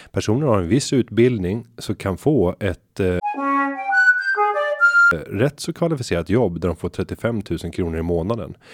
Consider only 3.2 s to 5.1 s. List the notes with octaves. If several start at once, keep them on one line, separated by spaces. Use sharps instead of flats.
G#5
C#4
G5
F#6
G6
G#4
D5
F6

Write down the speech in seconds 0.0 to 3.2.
Personen har en viss utbildning så kan få ett eh,